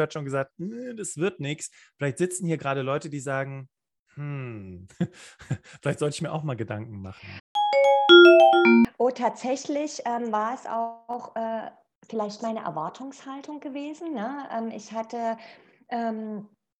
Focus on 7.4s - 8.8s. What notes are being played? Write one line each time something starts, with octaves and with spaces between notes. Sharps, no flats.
G#5
C#5
G#5
F4
E5
G5
F4
A#3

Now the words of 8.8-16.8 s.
Oh, tatsächlich ähm, war es auch äh, vielleicht meine Erwartungshaltung gewesen. Ne? Ähm, ich hatte ähm,